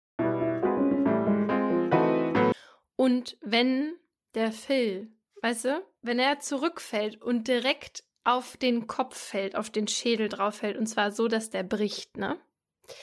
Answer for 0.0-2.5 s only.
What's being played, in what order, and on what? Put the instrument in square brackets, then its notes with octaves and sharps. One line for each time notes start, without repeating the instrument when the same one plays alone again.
[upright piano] B2 G3 B3 [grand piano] E4
[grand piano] E4
[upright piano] G#3 C4 F4 G#4 B4 [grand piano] F#4
[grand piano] C#4
C#4
[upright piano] A2 E3 G3 [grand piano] A3
[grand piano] G#3
[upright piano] G#3 C4 F4
[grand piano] F3
[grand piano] E3 [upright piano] A3 C4 D#4 F#4 B4
[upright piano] A2 F#3 B3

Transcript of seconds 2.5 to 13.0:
Und wenn der Phil, weißt du, wenn er zurückfällt und direkt auf den Kopf fällt, auf den Schädel drauf fällt, und zwar so, dass der bricht, ne?